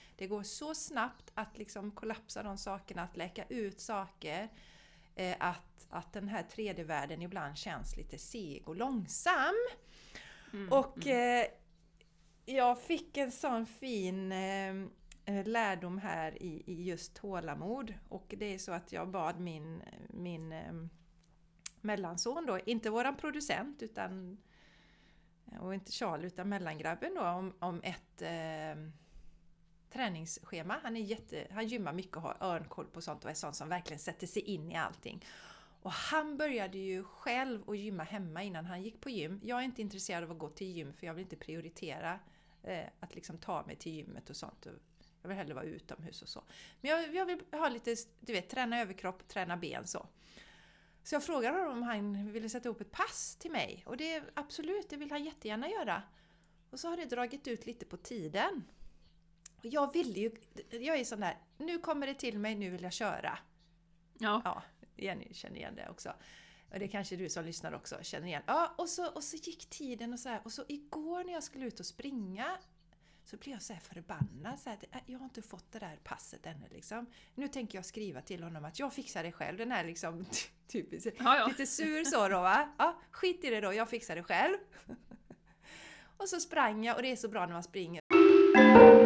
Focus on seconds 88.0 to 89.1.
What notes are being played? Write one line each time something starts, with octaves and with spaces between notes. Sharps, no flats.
E4 F4 G4
G4
A3 D4 C5
A#3 A#4 C5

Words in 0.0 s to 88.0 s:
det går så snabbt att liksom kollapsa de sakerna, att läka ut saker. Eh, att, att den här 3D-världen ibland känns lite seg och långsam. Mm, och mm. Eh, jag fick en sån fin eh, lärdom här i, i just tålamod. Och det är så att jag bad min, min mellanson då, inte våran producent utan och inte Charlie utan mellangrabben då om, om ett eh, träningsschema. Han, är jätte, han gymmar mycket och har örnkoll på sånt och är sån som verkligen sätter sig in i allting. Och han började ju själv att gymma hemma innan han gick på gym. Jag är inte intresserad av att gå till gym för jag vill inte prioritera eh, att liksom ta mig till gymmet och sånt. Jag vill hellre vara utomhus och så. Men jag, jag vill ha lite, du vet, träna överkropp, träna ben så. Så jag frågade honom om han ville sätta ihop ett pass till mig. Och det absolut, det vill han jättegärna göra. Och så har det dragit ut lite på tiden. Och jag ville ju, jag är sån där, nu kommer det till mig, nu vill jag köra. Ja. ja Jenny känner igen det också. Och det kanske du som lyssnar också känner igen. Ja, och så, och så gick tiden och så här. Och så igår när jag skulle ut och springa så blev jag så förbannad. Så här, jag har inte fått det där passet ännu liksom. Nu tänker jag skriva till honom att jag fixar det själv. Den här liksom typiskt, ja, ja. lite sur så då va. Ja, skit i det då, jag fixar det själv. Och så sprang jag och det är så bra när man springer.